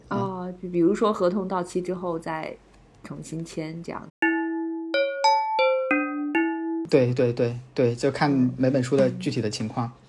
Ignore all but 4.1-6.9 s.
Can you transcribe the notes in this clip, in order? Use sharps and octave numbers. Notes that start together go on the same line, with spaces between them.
E4
C#5
A5
C5
D4
E4